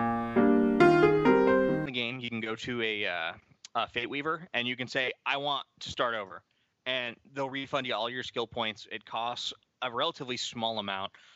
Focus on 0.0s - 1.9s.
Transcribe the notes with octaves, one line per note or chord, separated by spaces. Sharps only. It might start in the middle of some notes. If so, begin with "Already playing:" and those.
Already playing: A#2
G3 A#3 D4
D#3 F4
G#4
G3 C4 A#4
C5
D#3